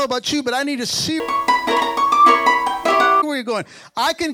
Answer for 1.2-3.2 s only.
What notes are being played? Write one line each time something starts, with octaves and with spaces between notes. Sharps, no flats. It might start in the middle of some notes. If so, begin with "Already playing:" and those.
Already playing: E4 A#4 C#5
C#6
B5
E4 A#4 C#5 A#5
B5
A#5
C#6
D6
E4 A#4 C#5 C#6
B5
G5
E4 G4 C#5 E5
F#5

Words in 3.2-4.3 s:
where you're going. I can